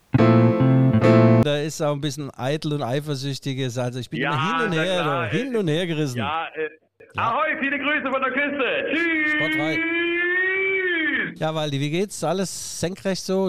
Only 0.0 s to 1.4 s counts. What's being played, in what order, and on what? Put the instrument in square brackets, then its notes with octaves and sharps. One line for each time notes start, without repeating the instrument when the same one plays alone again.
[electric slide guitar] C3
[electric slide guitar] A#2 [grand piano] F3 A3 C4 E4
[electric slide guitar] C3
A2
[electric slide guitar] A#2 [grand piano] F3 A3 C4 E4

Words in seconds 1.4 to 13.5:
Da ist auch ein bisschen eitel und eifersüchtiges. Also ich bin ja, immer hin und her, klar, hin und her gerissen. Ja, äh, ja. Ahoi, viele Grüße von der Küste. Tschüss. Sport Ja, Waldi, wie geht's? Alles senkrecht so?